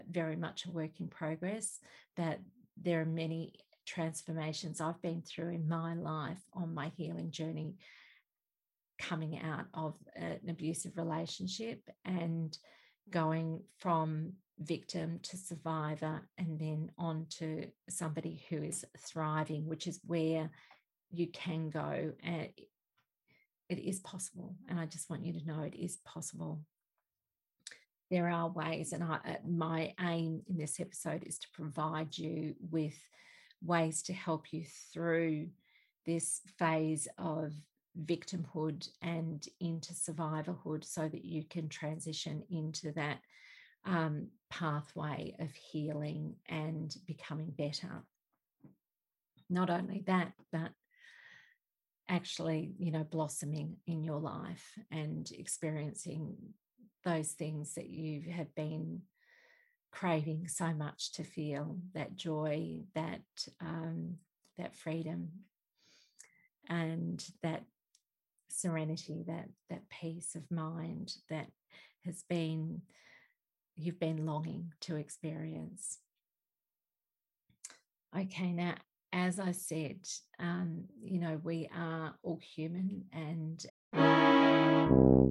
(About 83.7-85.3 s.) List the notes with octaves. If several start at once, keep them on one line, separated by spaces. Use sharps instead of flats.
D#3 C#4 E4
C2